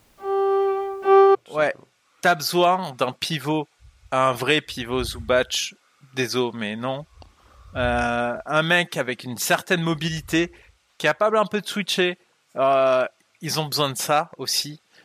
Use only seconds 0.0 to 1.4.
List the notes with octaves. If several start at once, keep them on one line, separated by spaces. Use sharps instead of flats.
G4
G4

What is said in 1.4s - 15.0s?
ouais. T'as besoin d'un pivot, un vrai pivot Zubac, désolé, mais non. Euh, un mec avec une certaine mobilité, capable un peu de switcher. Euh, ils ont besoin de ça aussi.